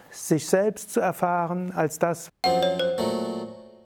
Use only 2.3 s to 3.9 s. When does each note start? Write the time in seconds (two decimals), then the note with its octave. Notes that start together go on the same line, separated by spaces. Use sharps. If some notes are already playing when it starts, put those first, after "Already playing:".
2.44 F#2 F3 C4 F#5
2.63 C#5
2.79 C5
2.98 A#2 F#3 A3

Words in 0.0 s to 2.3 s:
sich selbst zu erfahren als das,